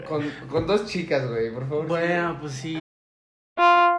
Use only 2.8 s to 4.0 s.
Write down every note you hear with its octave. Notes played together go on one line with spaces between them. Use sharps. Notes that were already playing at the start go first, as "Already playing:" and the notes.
F4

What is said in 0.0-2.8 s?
con, con dos chicas, güey, por favor. Bueno, pues sí.